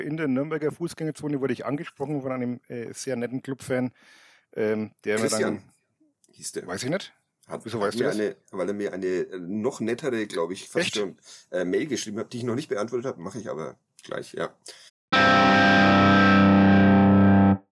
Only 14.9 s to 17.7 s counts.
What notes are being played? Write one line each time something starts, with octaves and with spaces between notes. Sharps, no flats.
G2 C4